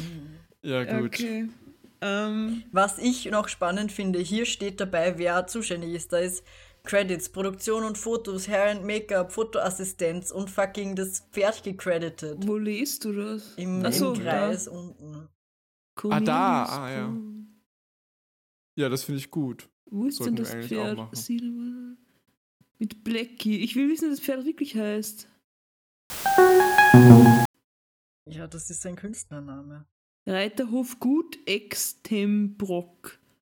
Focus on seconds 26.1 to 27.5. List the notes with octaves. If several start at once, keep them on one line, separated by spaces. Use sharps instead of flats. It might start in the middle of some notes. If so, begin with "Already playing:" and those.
G5
F#4
G#5
G#5
B2
A#2
G#5